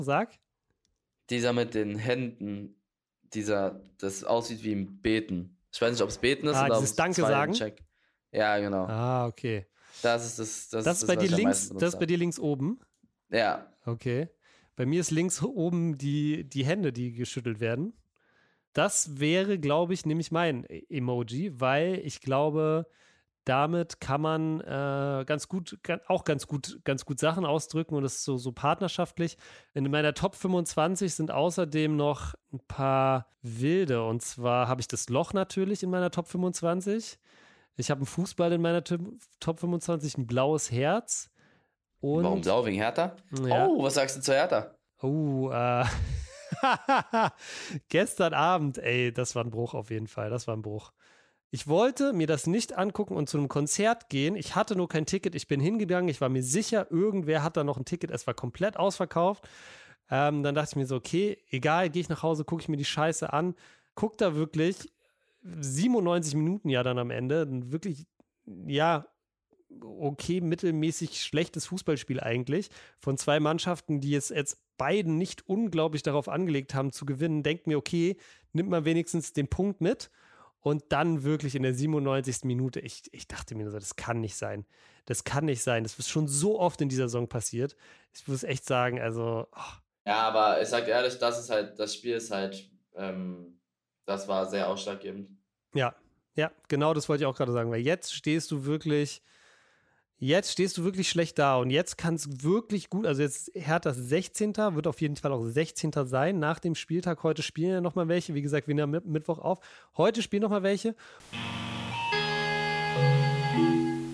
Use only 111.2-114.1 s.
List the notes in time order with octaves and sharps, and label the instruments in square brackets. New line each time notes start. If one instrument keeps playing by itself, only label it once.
[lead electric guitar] F#2 A#2
G5 A#5
[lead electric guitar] D#2 [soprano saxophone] G#4
[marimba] C#3
B3 E4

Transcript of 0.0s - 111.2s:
Sag. Dieser mit den Händen. Dieser, das aussieht wie ein Beten. Ich weiß nicht, ob es Beten ist Ah, oder ob es Danke sagen? Check. Ja, genau. Ah, okay. Das ist das. Das, Das ist bei was dir links, das ist bei dir links oben. Ja. Okay. Bei mir ist links oben die, die Hände, die geschüttelt werden. Das wäre, glaube ich, nämlich mein Emoji, weil ich glaube, damit kann man äh, ganz gut, auch ganz gut, ganz gut Sachen ausdrücken und das ist so, so partnerschaftlich. In meiner Top 25 sind außerdem noch ein paar wilde und zwar habe ich das Loch natürlich in meiner Top 25. Ich habe einen Fußball in meiner Top Top 25, ein blaues Herz. Und Warum blau wegen Hertha? Ja. Oh, was sagst du zu Hertha? Oh, äh. Gestern Abend, ey, das war ein Bruch auf jeden Fall. Das war ein Bruch. Ich wollte mir das nicht angucken und zu einem Konzert gehen. Ich hatte nur kein Ticket. Ich bin hingegangen. Ich war mir sicher, irgendwer hat da noch ein Ticket. Es war komplett ausverkauft. Ähm, dann dachte ich mir so, okay, egal, gehe ich nach Hause, gucke ich mir die Scheiße an. Guck da wirklich 97 Minuten ja dann am Ende. Wirklich, ja, okay, mittelmäßig schlechtes Fußballspiel eigentlich von zwei Mannschaften, die es jetzt beiden nicht unglaublich darauf angelegt haben zu gewinnen. Denkt mir, okay, nimmt man wenigstens den Punkt mit. Und dann wirklich in der 97. Minute, ich, ich dachte mir so, das kann nicht sein. Das kann nicht sein. Das ist schon so oft in dieser Saison passiert. Ich muss echt sagen, also, oh, Ja, aber ich sag ehrlich, das ist halt, das Spiel ist halt, ähm, das war sehr ausschlaggebend. Ja, ja, genau das wollte ich auch gerade sagen, weil jetzt stehst du wirklich, jetzt stehst du wirklich schlecht da und jetzt kann wirklich gut, also jetzt Hertha ist 16. wird auf jeden Fall auch 16. sein nach dem Spieltag. Heute spielen ja nochmal welche, wie gesagt, wir nehmen Mittwoch auf. Heute spielen nochmal welche